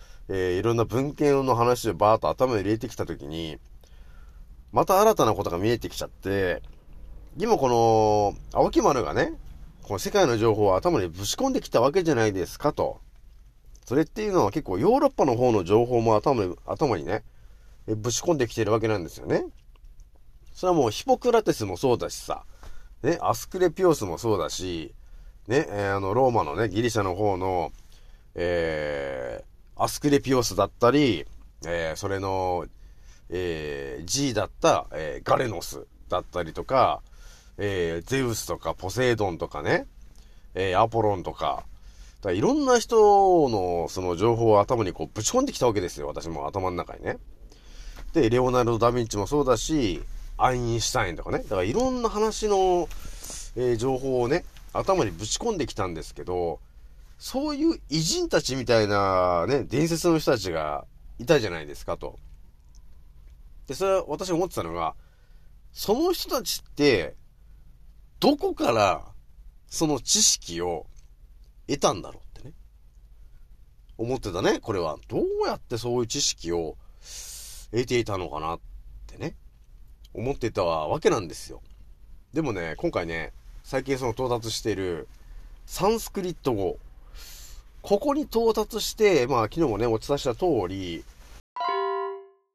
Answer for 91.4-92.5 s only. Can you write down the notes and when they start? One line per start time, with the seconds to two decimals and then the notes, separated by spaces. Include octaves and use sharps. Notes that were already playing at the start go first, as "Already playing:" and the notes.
91.56 B5
91.60 F5
91.64 C6
91.68 G4